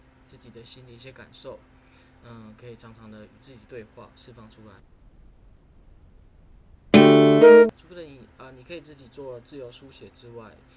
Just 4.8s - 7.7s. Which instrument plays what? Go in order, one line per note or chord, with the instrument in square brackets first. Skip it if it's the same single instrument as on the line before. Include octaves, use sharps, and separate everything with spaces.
[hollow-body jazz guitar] D3 F#4 G4 [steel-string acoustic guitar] A3
[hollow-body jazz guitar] D#4 [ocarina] A#4